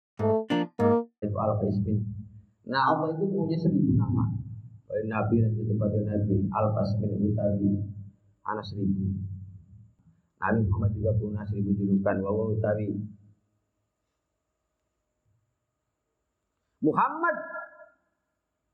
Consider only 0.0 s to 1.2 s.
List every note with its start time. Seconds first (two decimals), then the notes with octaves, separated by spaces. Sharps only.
0.19 G#2 A3
0.50 F3 A#3 D4
0.79 G#2 A#3